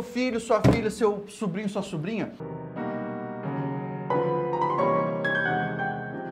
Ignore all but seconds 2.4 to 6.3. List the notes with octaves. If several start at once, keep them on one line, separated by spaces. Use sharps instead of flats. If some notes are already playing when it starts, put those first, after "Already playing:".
Already playing: E2 C3 D#3 F#3 B3 A#4
B2 G3 A#3 D#4 F#4
D#2 C#3 F#3
D2 D3 F3 B4 B5
A#5
B5
C6
C3 E3 G3 A#3 D#4 C#5 C#6
G#6
G6
E2 C3 D#3 G#3 F#5 F#6
G5 G6
C3 F3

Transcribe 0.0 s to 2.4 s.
filho, sua filha, seu sobrinho, sua sobrinha,